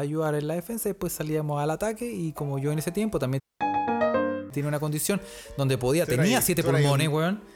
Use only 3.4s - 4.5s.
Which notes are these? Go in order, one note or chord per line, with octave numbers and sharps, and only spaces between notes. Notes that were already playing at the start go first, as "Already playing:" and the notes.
G2 G#5
G#5
A#3 G#5
D#5
G2 C5